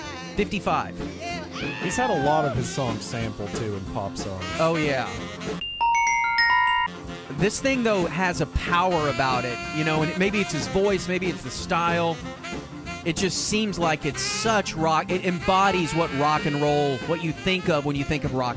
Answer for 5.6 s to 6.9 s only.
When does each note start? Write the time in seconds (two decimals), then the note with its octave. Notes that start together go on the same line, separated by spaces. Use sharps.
5.61 F7
5.81 A#5
5.95 C#7
6.07 C7
6.24 F6
6.38 A#6
6.50 B5
6.67 F7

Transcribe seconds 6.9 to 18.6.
This thing, though, has a power about it, you know, and maybe it's his voice, maybe it's the style. It just seems like it's such rock. It embodies what rock and roll, what you think of when you think of rock